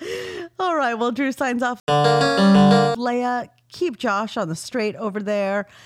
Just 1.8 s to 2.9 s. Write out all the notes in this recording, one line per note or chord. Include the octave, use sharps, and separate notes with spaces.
D3
A#3
C#4
G3
D3
A#3